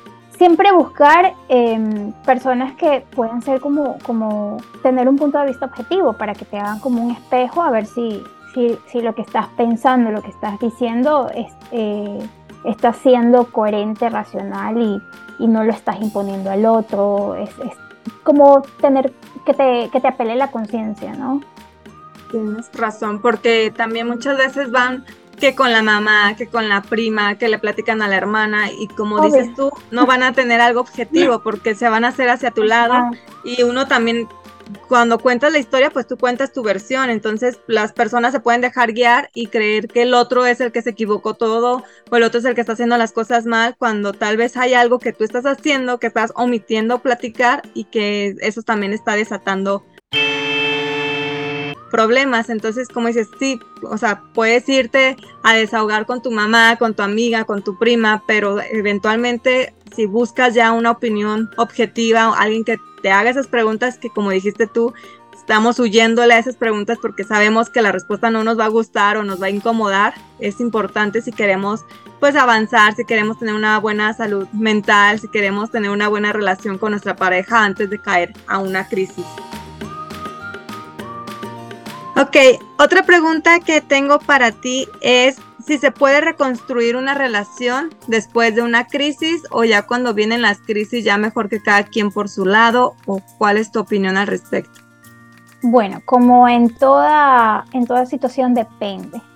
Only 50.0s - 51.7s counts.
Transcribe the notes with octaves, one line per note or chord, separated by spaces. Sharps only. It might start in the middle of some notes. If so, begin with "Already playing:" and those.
D3 C#4 A4 E7 G7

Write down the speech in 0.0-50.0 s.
siempre buscar em, personas que puedan ser como, como tener un punto de vista objetivo para que te hagan como un espejo a ver si, si, lo que estás pensando, lo que estás diciendo es, eh, está siendo coherente, racional y, y, no lo estás imponiendo al otro. Es, es como tener que te, que te apele la conciencia, ¿no? Tienes razón, porque también muchas veces van que con la mamá, que con la prima, que le platican a la hermana y como dices tú, no van a tener algo objetivo porque se van a hacer hacia tu lado y uno también cuando cuentas la historia, pues tú cuentas tu versión, entonces las personas se pueden dejar guiar y creer que el otro es el que se equivocó todo o el otro es el que está haciendo las cosas mal, cuando tal vez hay algo que tú estás haciendo, que estás omitiendo platicar y que eso también está desatando